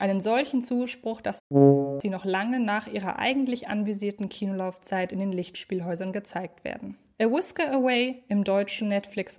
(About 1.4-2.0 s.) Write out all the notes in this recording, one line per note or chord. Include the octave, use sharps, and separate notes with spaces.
C#3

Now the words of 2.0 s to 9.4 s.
sie noch lange nach ihrer eigentlich anvisierten Kinolaufzeit in den Lichtspielhäusern gezeigt werden. A Whisker Away, im deutschen Netflix